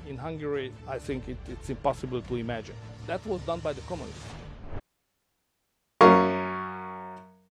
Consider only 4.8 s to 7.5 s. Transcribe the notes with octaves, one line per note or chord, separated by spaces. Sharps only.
F#2 C#4 A#4 F5 C#6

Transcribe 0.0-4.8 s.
In Hungary, I think it, it's impossible to imagine. That was done by the communists.